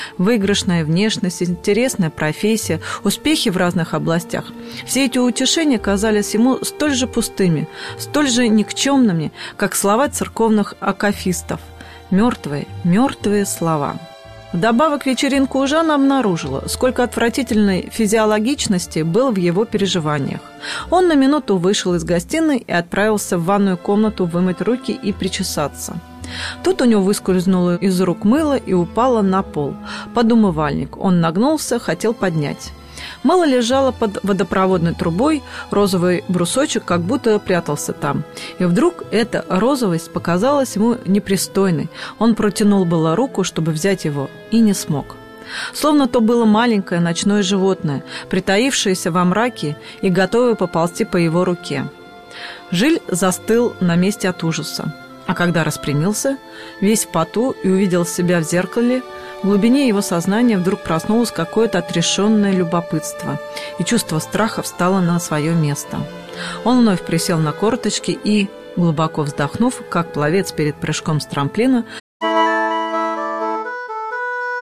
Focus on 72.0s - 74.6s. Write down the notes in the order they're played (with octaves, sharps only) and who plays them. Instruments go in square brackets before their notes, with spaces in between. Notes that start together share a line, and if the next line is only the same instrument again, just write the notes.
[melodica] A3 E4 B5
B5
A5
B5
E5
D5
A4
B4
A4
B4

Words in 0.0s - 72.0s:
выигрышная внешность, интересная профессия, успехи в разных областях. Все эти утешения казались ему столь же пустыми, столь же никчемными, как слова церковных акафистов. Мертвые, мертвые слова. Вдобавок вечеринку у Жана обнаружила, сколько отвратительной физиологичности было в его переживаниях. Он на минуту вышел из гостиной и отправился в ванную комнату вымыть руки и причесаться. Тут у него выскользнуло из рук мыло и упало на пол. Под умывальник. Он нагнулся, хотел поднять. Мыло лежало под водопроводной трубой, розовый брусочек как будто прятался там. И вдруг эта розовость показалась ему непристойной. Он протянул было руку, чтобы взять его, и не смог. Словно то было маленькое ночное животное, притаившееся во мраке и готовое поползти по его руке. Жиль застыл на месте от ужаса. А когда распрямился, весь в поту и увидел себя в зеркале, в глубине его сознания вдруг проснулось какое-то отрешенное любопытство, и чувство страха встало на свое место. Он вновь присел на корточки и, глубоко вздохнув, как пловец перед прыжком с трамплина,